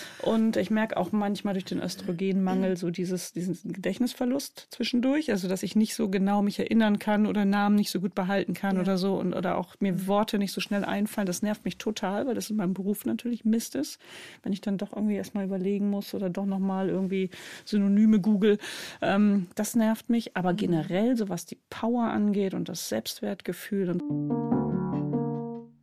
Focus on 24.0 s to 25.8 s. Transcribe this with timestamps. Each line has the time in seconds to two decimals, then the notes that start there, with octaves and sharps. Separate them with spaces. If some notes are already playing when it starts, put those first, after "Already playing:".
Already playing: D4
24.10 D3
24.30 A#3
24.51 D2
24.72 F#3
24.92 D3
25.13 A#3